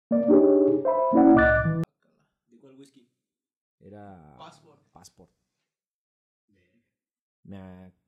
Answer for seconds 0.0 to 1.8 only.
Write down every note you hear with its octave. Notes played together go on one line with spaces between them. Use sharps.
A#3 D5
D4 D#4 G4 G#4 C#5
C5 E5 B5
A#3 C#4 E4 D5 F#5
C2 A2 D#5 D6 F#6 A6
E3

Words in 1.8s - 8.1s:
¿De cuál whisky? Era Passport. Passport. Me,